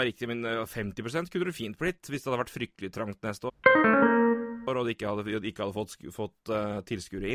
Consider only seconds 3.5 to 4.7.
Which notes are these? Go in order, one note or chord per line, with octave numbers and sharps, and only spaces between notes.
C5
D#4
A3
C#4
A#3